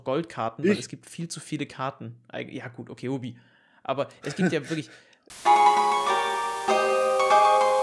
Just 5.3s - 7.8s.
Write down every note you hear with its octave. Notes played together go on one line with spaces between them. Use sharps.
F4 G#4 C#5 B5
C#6
B5
B5
C#6
G4 A#4 D5 D6
G4 C5 D#5 D#6
C#6
G#4 C5 D#5 D6
C#6
C6